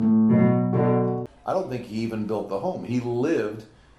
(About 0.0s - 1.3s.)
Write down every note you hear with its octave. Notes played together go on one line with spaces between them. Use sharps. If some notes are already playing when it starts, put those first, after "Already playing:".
Already playing: A2
B2 F#3
B2 D3 F#4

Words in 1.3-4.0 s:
I don't think he even built the home. He lived